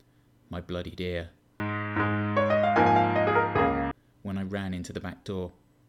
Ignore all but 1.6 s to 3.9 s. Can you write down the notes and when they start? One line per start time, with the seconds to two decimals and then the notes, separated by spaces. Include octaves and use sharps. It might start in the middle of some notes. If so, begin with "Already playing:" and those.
Already playing: G#2 G#3
1.96 G#2 G#3
2.37 C#5
2.50 D#5
2.63 F5
2.76 G#2 F3 A#3 G#5
2.86 G#5
2.96 F5
3.16 D#5
3.27 G#4
3.35 A#4
3.55 C#2 C#3 A#3 G#4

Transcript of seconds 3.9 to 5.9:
when I ran into the back door.